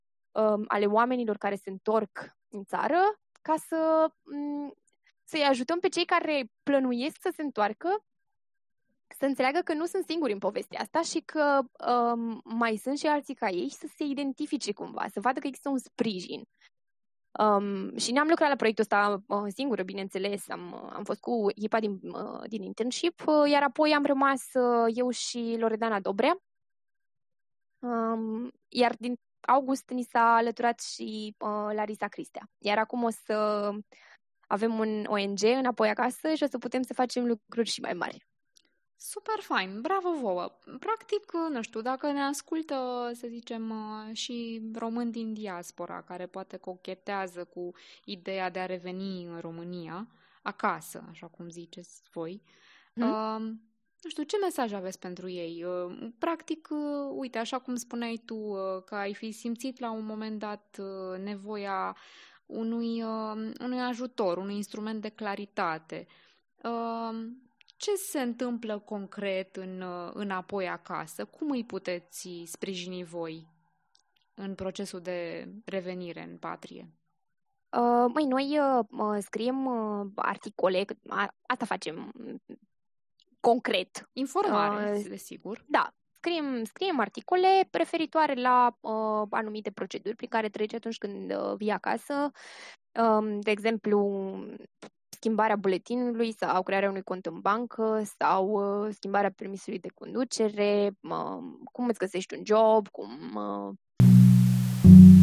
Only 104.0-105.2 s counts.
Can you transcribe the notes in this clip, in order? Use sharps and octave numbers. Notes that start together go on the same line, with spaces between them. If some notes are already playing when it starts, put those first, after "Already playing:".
Already playing: B2 F#3
F#2 D#3 F#3